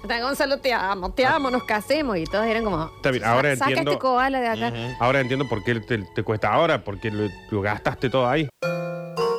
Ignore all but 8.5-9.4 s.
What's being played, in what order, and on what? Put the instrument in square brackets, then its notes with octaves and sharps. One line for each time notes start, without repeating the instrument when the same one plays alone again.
[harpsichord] E3 F4 [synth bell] C5
[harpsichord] F#2 A3 [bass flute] A#4 [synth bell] C6 C#6